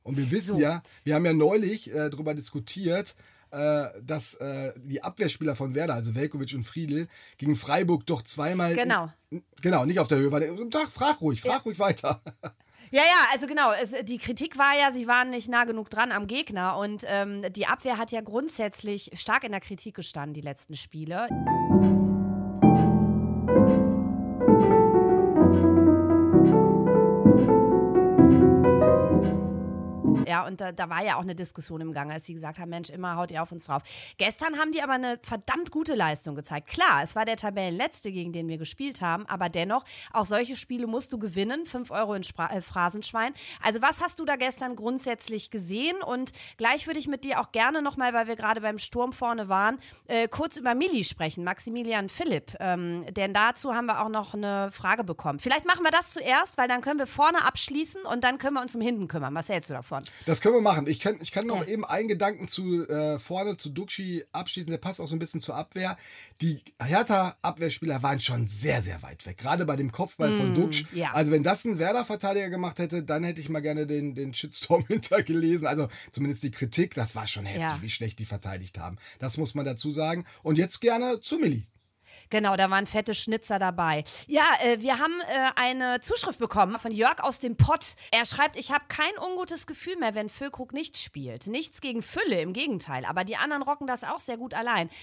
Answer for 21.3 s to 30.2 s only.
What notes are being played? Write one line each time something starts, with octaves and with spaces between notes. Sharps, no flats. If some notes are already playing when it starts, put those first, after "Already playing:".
Already playing: E2 C3 E3 A3 G5
A5
A1 G2 F#3
E1 E2 D#3 A3 G5
B4
A1 G2 D#3 A3 C4 C5
B4
B1 A2 G3 A4
G4
A4
F#4
F#4
G4
D#4
F#2 F#3 B3 E4
E4
E4
D#4
E4
C2 C3 E3 F#4
A4
G4
B4
A4
B1 A2 G3 C4 B4
B4
A4
F#4
F#4
F#1 E2 C3 F#3 C4 E4
F#4
B4
D#5
C5
E2 D#3 G3 B3
C3 D#3 A3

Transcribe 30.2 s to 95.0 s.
Ja, und da, da war ja auch eine Diskussion im Gange, als sie gesagt haben, Mensch, immer haut ihr auf uns drauf. Gestern haben die aber eine verdammt gute Leistung gezeigt. Klar, es war der Tabellenletzte, gegen den wir gespielt haben, aber dennoch, auch solche Spiele musst du gewinnen. Fünf Euro in Spra äh, Phrasenschwein. Also was hast du da gestern grundsätzlich gesehen? Und gleich würde ich mit dir auch gerne nochmal, weil wir gerade beim Sturm vorne waren, äh, kurz über Milli sprechen, Maximilian Philipp. Ähm, denn dazu haben wir auch noch eine Frage bekommen. Vielleicht machen wir das zuerst, weil dann können wir vorne abschließen und dann können wir uns um hinten kümmern. Was hältst du davon? Das können wir machen. Ich kann, ich kann noch Ja. eben einen Gedanken zu äh, vorne zu Duxi abschließen. Der passt auch so ein bisschen zur Abwehr. Die Hertha-Abwehrspieler waren schon sehr, sehr weit weg. Gerade bei dem Kopfball von Duxch. ja. Also wenn das ein Werder-Verteidiger gemacht hätte, dann hätte ich mal gerne den, den Shitstorm hintergelesen. Also zumindest die Kritik. Das war schon heftig, Ja. wie schlecht die verteidigt haben. Das muss man dazu sagen. Und jetzt gerne zu Milli. Genau, da waren fette Schnitzer dabei. Ja, äh, wir haben äh, eine Zuschrift bekommen von Jörg aus dem Pott. Er schreibt, ich habe kein ungutes Gefühl mehr, wenn Füllkrug nicht spielt. Nichts gegen Fülle, im Gegenteil. Aber die anderen rocken das auch sehr gut allein.